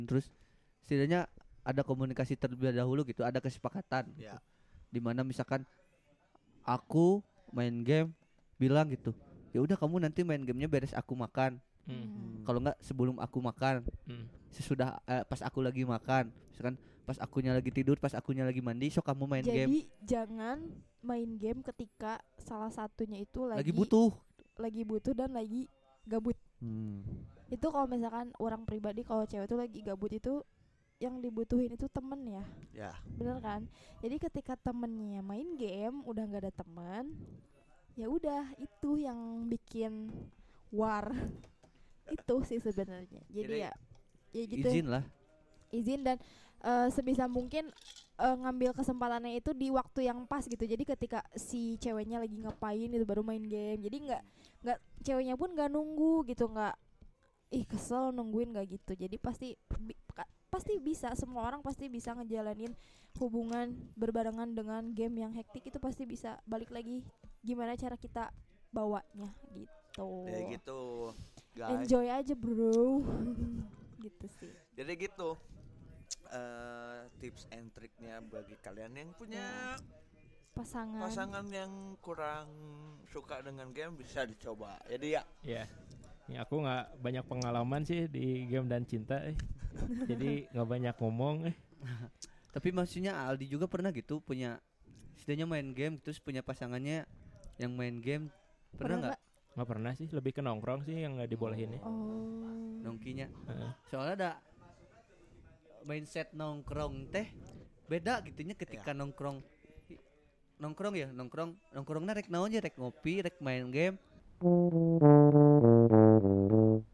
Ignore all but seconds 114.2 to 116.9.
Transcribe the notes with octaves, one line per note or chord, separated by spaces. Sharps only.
F3
E3
D3
D3
A#2
A2
G2
A2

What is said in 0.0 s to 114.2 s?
Terus setidaknya ada komunikasi terlebih dahulu gitu ada kesepakatan Ya. di mana misalkan aku main game bilang gitu ya udah kamu nanti main gamenya beres aku makan Hmm. kalau nggak sebelum aku makan Hmm. sesudah eh, pas aku lagi makan misalkan pas akunya lagi tidur pas akunya lagi mandi so kamu main Jadi game jangan main game ketika salah satunya itu lagi lagi butuh lagi butuh dan lagi gabut. Hmm. Itu kalau misalkan orang pribadi kalau cewek itu lagi gabut itu yang dibutuhin itu temen ya, Ya. bener kan? Jadi ketika temennya main game udah nggak ada teman, ya udah itu yang bikin war. itu sih sebenarnya. Jadi, Jadi, ya, ya gitu. izin lah izin dan eh, sebisa mungkin eh, ngambil kesempatannya itu di waktu yang pas gitu jadi ketika si ceweknya lagi ngapain itu baru main game jadi nggak nggak ceweknya pun nggak nunggu gitu nggak ih kesel nungguin nggak gitu jadi pasti bi- pasti bisa semua orang pasti bisa ngejalanin hubungan berbarengan dengan game yang hektik itu pasti bisa balik lagi gimana cara kita bawanya gitu Ya gitu, guys. enjoy aja bro gitu sih Jadi gitu. eh tips and triknya bagi kalian yang punya pasangan pasangan yang kurang suka dengan game bisa dicoba. Jadi ya Ya. Ini aku nggak banyak pengalaman sih di game dan cinta eh. Jadi nggak banyak ngomong eh. tapi maksudnya Aldi juga pernah gitu punya setidaknya main game terus punya pasangannya yang main game pernah nggak Nggak pernah sih, lebih ke nongkrong sih yang nggak dibolehin ya. Oh. nongkinya Heeh. soalnya ada mindset nongkrong teh beda gitunya ketika nongkrong nongkrong ya nongkrong nongkrongnya rek naon ya rek ngopi rek main game